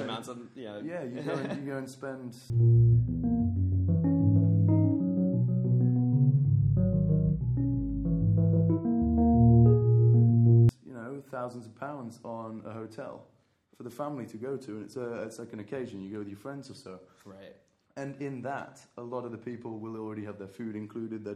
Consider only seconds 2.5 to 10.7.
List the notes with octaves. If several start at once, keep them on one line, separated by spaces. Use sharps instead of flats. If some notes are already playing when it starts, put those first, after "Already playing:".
Already playing: A#2
A#2
B1
E2
E2
A#3
F#2
F#2
F#2
E3
C#4
G#2
E3
G#2
D#4
C#4
F#3
F#3
B2
F#3
B2
B3
B3
C#3
D#3
G#2
G#1
F#3
D#3
D#3
B1
B2
C#4
G#1
G#1
E3
G#2
E3
E3
E4
A#3
D#2
A#3
A#2
A#2
G#4
A#2
A#2
A#3
A#2
A#2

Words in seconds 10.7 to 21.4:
you know, thousands of pounds on a hotel for the family to go to, and it's, a, it's like an occasion. You go with your friends or so. right. And in that, a lot of the people will already have their food included, their